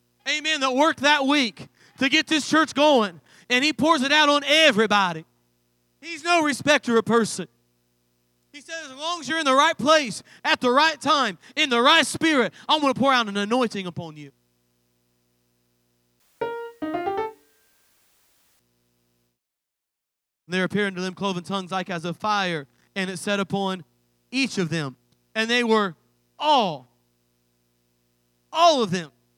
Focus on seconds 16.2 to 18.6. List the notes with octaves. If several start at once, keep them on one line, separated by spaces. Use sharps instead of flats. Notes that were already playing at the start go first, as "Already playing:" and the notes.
A#4
D#4
F4
G4
A4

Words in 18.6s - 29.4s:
And there appeared unto them cloven tongues like as of fire, and it set upon each of them. And they were all, all of them,